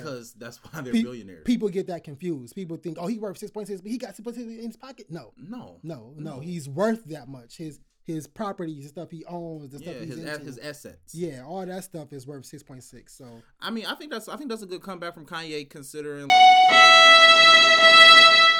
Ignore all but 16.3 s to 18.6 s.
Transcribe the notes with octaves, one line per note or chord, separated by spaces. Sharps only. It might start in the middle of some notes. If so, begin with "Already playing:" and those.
Already playing: F#5
E5
E5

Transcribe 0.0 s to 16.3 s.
because that's why they're Pe- billionaires. People get that confused. People think, oh, he worth six point six, but he got six point six in his pocket. No, no, no, no. He's worth that much. His his properties, the stuff he owns, the yeah, stuff he's his into. his assets. yeah, all that stuff is worth six point six. So I mean, I think that's I think that's a good comeback from Kanye, considering